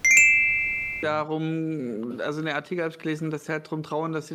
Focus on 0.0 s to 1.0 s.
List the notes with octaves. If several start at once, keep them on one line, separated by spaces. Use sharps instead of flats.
C7
D7
E7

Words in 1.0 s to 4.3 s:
darum, also in der Artikel habe ich gelesen, dass sie halt drum trauen, dass sie